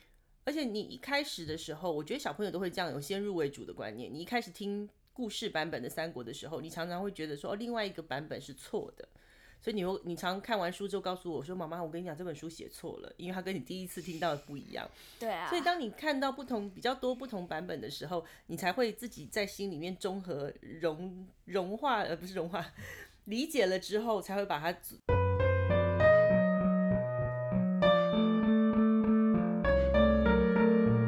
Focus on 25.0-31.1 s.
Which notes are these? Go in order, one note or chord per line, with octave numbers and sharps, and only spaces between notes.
F#2 B4
F#2 C5
F3 D5
B2 D#5
F#3
F#3
B2
B2
F#3
F3 D5
A3
A3
A3
A3
F3
C2 C#5
A3 D5
F#3 A#4
A3 A#4
A#2